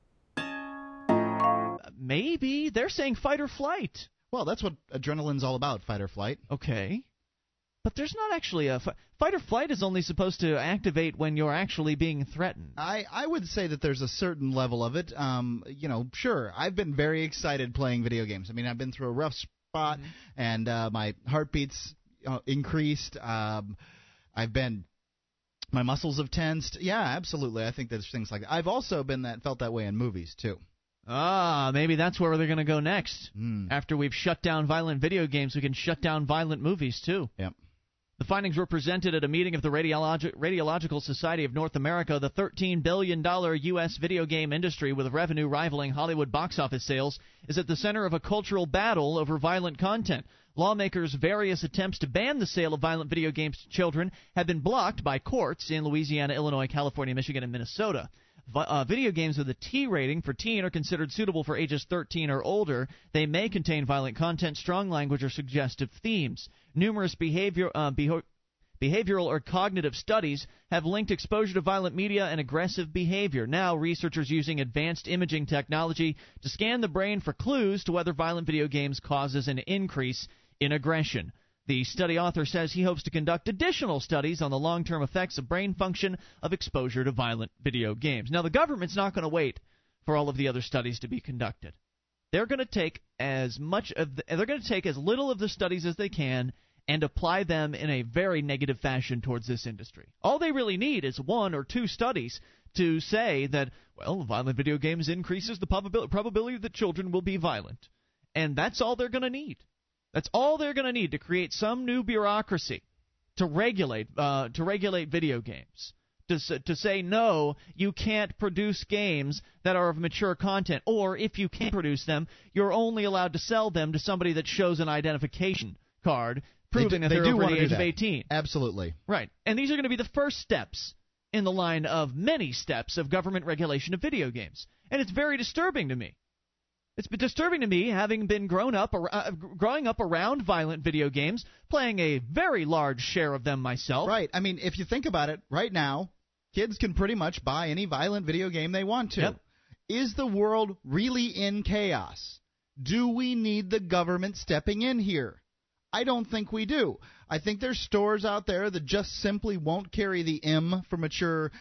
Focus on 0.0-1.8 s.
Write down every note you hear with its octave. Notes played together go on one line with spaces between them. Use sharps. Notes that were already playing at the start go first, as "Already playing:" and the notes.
C#4 D#5 A5 G#6
A2 F3 C#4 D#5 A#5
F5 C#6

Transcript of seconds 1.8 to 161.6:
maybe they're saying fight or flight. Well, that's what adrenaline's all about, fight or flight. Okay. But there's not actually a fight or flight is only supposed to activate when you're actually being threatened. I, I would say that there's a certain level of it. Um, you know, sure, I've been very excited playing video games. I mean, I've been through a rough spot, Mm-hmm. and uh, my heartbeats uh, increased. Um, I've been my muscles have tensed. Yeah, absolutely. I think there's things like that. I've also been that felt that way in movies too. Ah, maybe that's where they're going to go next. Mm. After we've shut down violent video games, we can shut down violent movies too. Yep. The findings were presented at a meeting of the Radiologi- Radiological Society of North America. The $13 billion U.S. video game industry, with revenue rivaling Hollywood box office sales, is at the center of a cultural battle over violent content. Lawmakers' various attempts to ban the sale of violent video games to children have been blocked by courts in Louisiana, Illinois, California, Michigan, and Minnesota. Uh, video games with a T rating for teen are considered suitable for ages 13 or older. They may contain violent content, strong language, or suggestive themes. Numerous behavior, uh, beho- behavioral or cognitive studies have linked exposure to violent media and aggressive behavior. Now, researchers using advanced imaging technology to scan the brain for clues to whether violent video games causes an increase in aggression. The study author says he hopes to conduct additional studies on the long term effects of brain function of exposure to violent video games. Now, the government's not going to wait for all of the other studies to be conducted. They're going to take as much of the, they're going to take as little of the studies as they can and apply them in a very negative fashion towards this industry. All they really need is one or two studies to say that well, violent video games increases the probabil- probability that children will be violent. And that's all they're going to need. That's all they're going to need to create some new bureaucracy to regulate uh, to regulate video games. To, to say no, you can't produce games that are of mature content, or if you can produce them, you're only allowed to sell them to somebody that shows an identification card proving they that do, they're they do over the age of 18. Absolutely. Right. And these are going to be the first steps in the line of many steps of government regulation of video games. And it's very disturbing to me. It's been disturbing to me having been grown up uh, growing up around violent video games, playing a very large share of them myself. Right. I mean, if you think about it, right now, kids can pretty much buy any violent video game they want to. Yep. Is the world really in chaos? Do we need the government stepping in here? I don't think we do. I think there's stores out there that just simply won't carry the M for mature